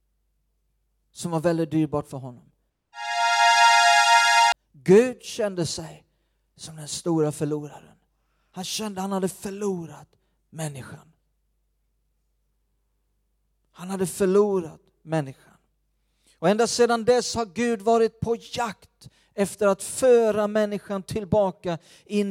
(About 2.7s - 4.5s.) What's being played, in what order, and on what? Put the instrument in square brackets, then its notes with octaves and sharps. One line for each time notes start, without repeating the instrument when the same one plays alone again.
[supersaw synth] F5 G#5 A#5